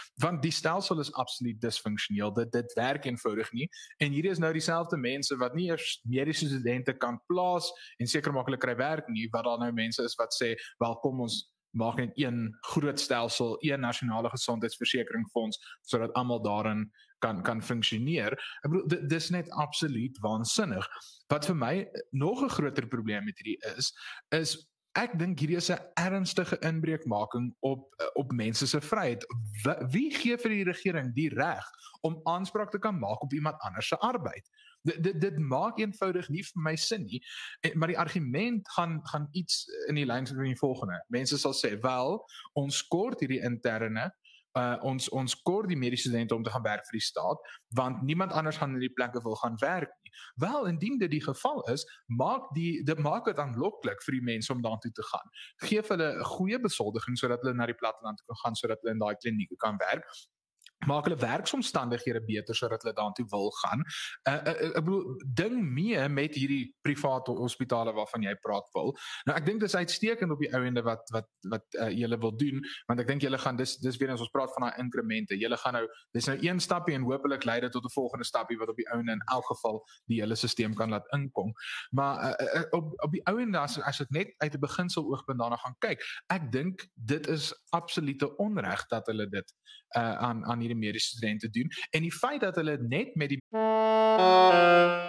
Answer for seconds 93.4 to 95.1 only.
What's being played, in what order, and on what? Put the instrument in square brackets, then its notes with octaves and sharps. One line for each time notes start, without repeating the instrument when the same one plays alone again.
[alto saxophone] A3
F#3
F3